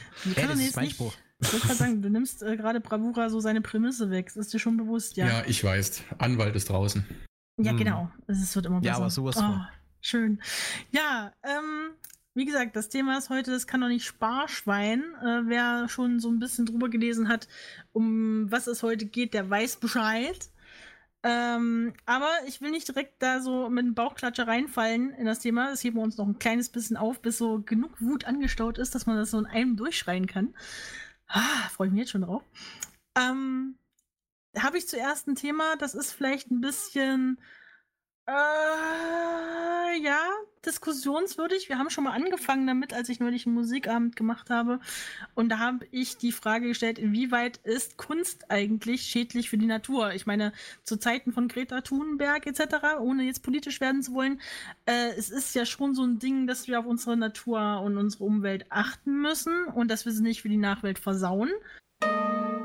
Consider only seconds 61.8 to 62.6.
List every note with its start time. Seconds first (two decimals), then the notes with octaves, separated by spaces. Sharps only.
62.02 G#3 A#3 A4 D#5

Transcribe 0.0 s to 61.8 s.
Wir Ja, können das ist jetzt mein nicht, Spruch. ich wollte gerade sagen, du nimmst äh, gerade Bravura so seine Prämisse weg. Das ist dir schon bewusst, ja. Ja, ich weiß. Anwalt ist draußen. Ja, Hm. genau. Es wird immer besser. Ja, aber sowas oh, von. Schön. Ja, ähm, wie gesagt, das Thema ist heute, das kann doch nicht Sparschwein. Äh, wer schon so ein bisschen drüber gelesen hat, um was es heute geht, der weiß Bescheid. Ähm, aber ich will nicht direkt da so mit dem Bauchklatscher reinfallen in das Thema. Das heben wir uns noch ein kleines bisschen auf, bis so genug Wut angestaut ist, dass man das so in einem durchschreien kann. Ah, freue ich mich jetzt schon drauf. Ähm, habe ich zuerst ein Thema, das ist vielleicht ein bisschen äh, ja, diskussionswürdig. Wir haben schon mal angefangen damit, als ich neulich einen Musikabend gemacht habe. Und da habe ich die Frage gestellt, inwieweit ist Kunst eigentlich schädlich für die Natur? Ich meine, zu Zeiten von Greta Thunberg etc., ohne jetzt politisch werden zu wollen, äh, es ist ja schon so ein Ding, dass wir auf unsere Natur und unsere Umwelt achten müssen und dass wir sie nicht für die Nachwelt versauen.